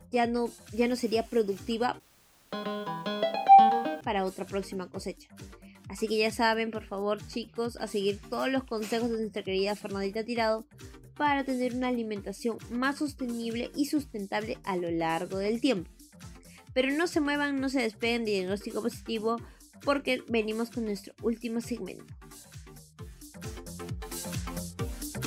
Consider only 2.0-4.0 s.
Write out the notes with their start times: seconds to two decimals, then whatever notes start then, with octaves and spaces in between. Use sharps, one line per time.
2.53 G#3
2.65 G#3
2.86 E3
3.06 G#3
3.23 E5
3.34 G#5
3.47 G5
3.58 A3
3.71 A#3
3.85 D#4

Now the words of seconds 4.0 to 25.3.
para otra próxima cosecha. Así que ya saben, por favor, chicos, a seguir todos los consejos de nuestra querida Fernandita Tirado para tener una alimentación más sostenible y sustentable a lo largo del tiempo. Pero no se muevan, no se despeguen de diagnóstico positivo porque venimos con nuestro último segmento.